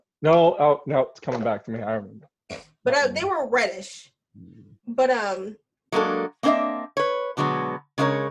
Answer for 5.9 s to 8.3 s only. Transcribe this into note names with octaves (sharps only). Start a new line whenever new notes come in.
F#3 G#3 A#3 D4 A4
A#3 C4 D4 C5 D#5 E5
B4 C#5
B2 D3 F#3 G#3 B3
C#3 G#3 B3 E4 A#4 C#5